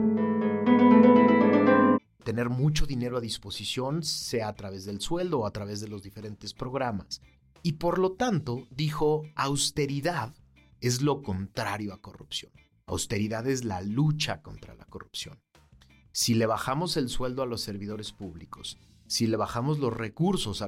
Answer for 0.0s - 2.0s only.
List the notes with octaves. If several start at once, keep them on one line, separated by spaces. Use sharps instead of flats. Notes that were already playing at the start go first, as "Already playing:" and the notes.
Already playing: G#2 A3
E3
G#2
G#2 B3
B3
E3 A3
B3
E3 E4
E4
G#2 D4
D4
E3 C4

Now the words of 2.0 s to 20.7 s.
Tener mucho dinero a disposición, sea a través del sueldo o a través de los diferentes programas. Y por lo tanto, dijo, austeridad es lo contrario a corrupción. Austeridad es la lucha contra la corrupción. Si le bajamos el sueldo a los servidores públicos, si le bajamos los recursos a